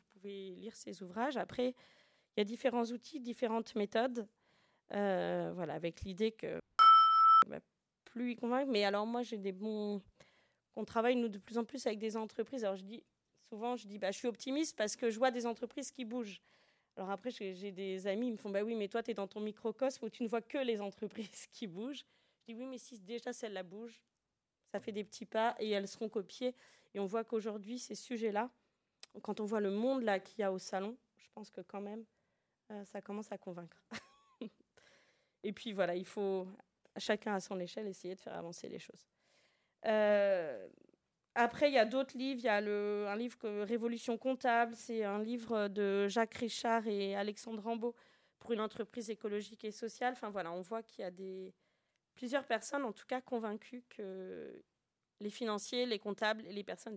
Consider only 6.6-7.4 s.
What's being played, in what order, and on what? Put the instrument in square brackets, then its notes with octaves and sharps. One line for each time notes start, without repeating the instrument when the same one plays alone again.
[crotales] E6